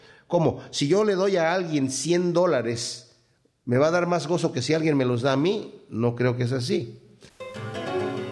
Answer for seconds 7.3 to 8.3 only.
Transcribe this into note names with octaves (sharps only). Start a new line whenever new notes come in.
C5
A2 C3
B3 E4 F4
D#3 C#4 F#4
B2 G#3 C#4
B3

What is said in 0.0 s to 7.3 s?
¿cómo? Si yo le doy a alguien 100 dólares, ¿me va a dar más gozo que si alguien me los da a mí? No creo que es así.